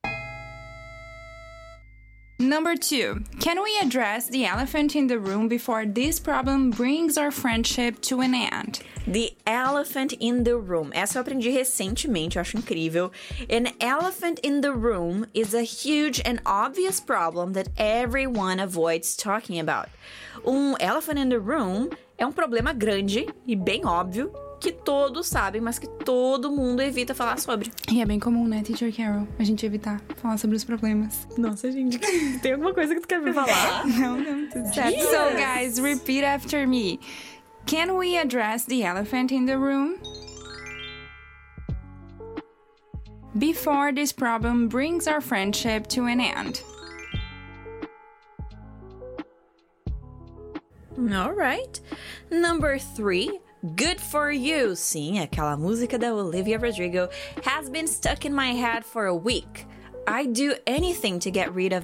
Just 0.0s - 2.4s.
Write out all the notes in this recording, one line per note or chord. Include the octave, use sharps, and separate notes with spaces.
G#1 B2 E5 G#5 C7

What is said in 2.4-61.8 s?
Number two, can we address the elephant in the room before this problem brings our friendship to an end? The elephant in the room. Essa eu aprendi recentemente, eu acho incrível. An elephant in the room is a huge and obvious problem that everyone avoids talking about. Um elephant in the room é um problema grande e bem óbvio que todos sabem, mas que todo mundo evita falar sobre. E é bem comum, né, Teacher Carol? A gente evitar falar sobre os problemas. Nossa, gente, tem alguma coisa que tu quer me falar? Não, não, tudo certo. So, guys, repeat after me. Can we address the elephant in the room? Before this problem brings our friendship to an end. All right. Number three. Good for You. Sim, aquela música da Olivia Rodrigo has been stuck in my head for a week. I'd do anything to get rid of